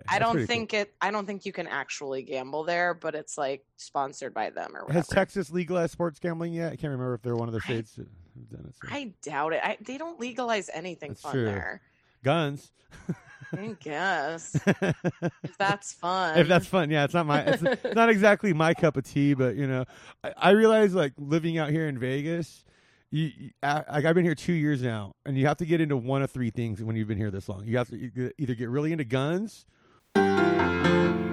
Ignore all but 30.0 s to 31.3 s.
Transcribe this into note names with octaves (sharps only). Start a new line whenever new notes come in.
G2 G4
E3 F4
F2
D3 F3
A2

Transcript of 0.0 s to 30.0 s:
I don't think it. I don't think you can actually gamble there, but it's like sponsored by them or whatever. Has Texas legalized sports gambling yet? I can't remember if they're one of the I- states that done it. so. I doubt it. I, they don't legalize anything That's fun true. there. Guns. I guess if that's fun. if that's fun, yeah, it's not my. It's not exactly my cup of tea, but you know, I, I realize like living out here in Vegas. You, you, I, like I've been here two years now, and you have to get into one of three things when you've been here this long. You have to either get really into guns,